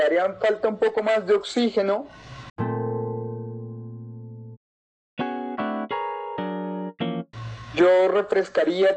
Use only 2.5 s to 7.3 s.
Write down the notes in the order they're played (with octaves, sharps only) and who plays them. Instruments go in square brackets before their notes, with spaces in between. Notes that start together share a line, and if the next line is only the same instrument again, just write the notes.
[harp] A#2 A3 C4 A4
[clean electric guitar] B3 C#4 F#4 G#4
A3 C4 D4 E4 F#4
G#4 A#4 B4 C#5 G#5 A#5
F#3 D4 G#4 A#4
E3 F3 A#3 C#4